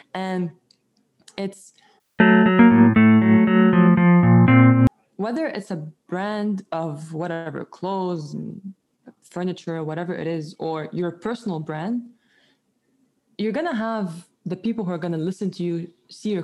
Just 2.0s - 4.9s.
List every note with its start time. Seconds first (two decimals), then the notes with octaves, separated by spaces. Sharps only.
2.20 F#3 A3
2.46 F#3
2.59 A#3
2.71 A2
2.96 A2 A3
3.22 F#3
3.47 F#3
3.73 F3
3.97 F3
4.23 A#2
4.48 A#2 C4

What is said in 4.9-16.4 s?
whether it's a brand of whatever clothes furniture whatever it is or your personal brand you're going to have the people who are going to listen to you see your